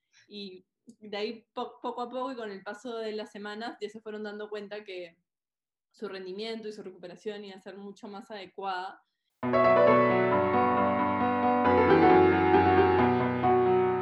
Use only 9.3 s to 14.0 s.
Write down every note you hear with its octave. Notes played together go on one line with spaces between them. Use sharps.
B2
C#5 E5
F#3 C#5 E5
B4 D5
B2 A4 C#5
F#3
G2
B3
G2
G2
B3
B3
F#2 B4
A4
E3 G4
F#4 A4
F#2
F#3
F#2 G4
F#4
F#3 G4
B2
B2
B2 F#4
F#3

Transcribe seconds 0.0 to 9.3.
y de ahí poco a poco y con el paso de las semanas ya se fueron dando cuenta que su rendimiento y su recuperación iba a ser mucho más adecuada